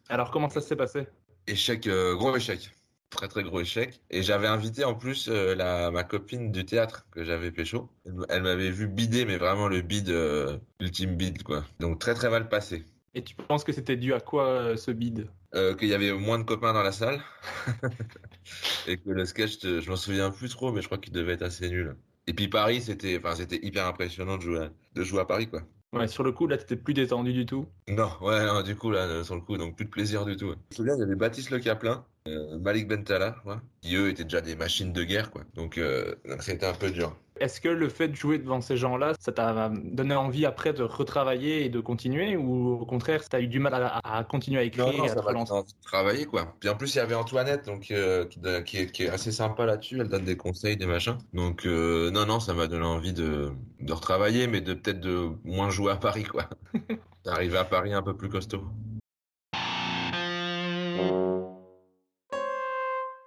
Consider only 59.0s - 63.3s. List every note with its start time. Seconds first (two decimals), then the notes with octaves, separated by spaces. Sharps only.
59.54 F2 A#2
60.13 F3
60.96 F#2
62.32 C5 C#5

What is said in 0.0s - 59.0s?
Alors, comment ça s'est passé? Échec, euh, gros échec. Très très gros échec. Et j'avais invité en plus euh, la, ma copine du théâtre que j'avais pécho. Elle, elle m'avait vu bider, mais vraiment le bide, euh, ultime bide, quoi. Donc très très mal passé. Et tu penses que c'était dû à quoi euh, ce Euh, qu'il y avait moins de copains dans la salle. et que le sketch, je m'en souviens plus trop, mais je crois qu'il devait être assez nul. Et puis Paris, c'était, enfin, c'était hyper impressionnant de jouer, à, de jouer à Paris, quoi. Ouais, sur le coup, là, t'étais plus détendu du tout. Non, ouais, non, du coup, là, sur le coup, donc plus de plaisir du tout. ouais. Je me souviens, il y avait Baptiste Le Caplin, euh, Malik Bentala, crois, qui eux étaient déjà des machines de guerre, quoi. Donc, euh, donc c'était un peu dur. Est-ce que le fait de jouer devant ces gens-là, ça t'a donné envie après de retravailler et de continuer Ou au contraire, t'as eu du mal à, à continuer à écrire Non, non, et à ça te m'a donné relancer? envie de travailler, quoi. Puis en plus, il y avait Antoinette, donc, euh, qui, est, qui est assez sympa là-dessus. Elle donne des conseils, des machins. Donc, euh, non, non, ça m'a donné envie de, de retravailler, mais de peut-être de moins jouer à Paris, quoi. D'arriver à Paris un peu plus costaud.